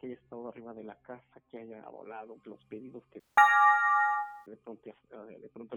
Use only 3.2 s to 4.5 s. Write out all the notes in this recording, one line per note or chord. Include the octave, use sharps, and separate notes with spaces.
G#5 D6 F6 A#6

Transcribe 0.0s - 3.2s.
que haya estado arriba de la casa, que haya volado, los pedidos que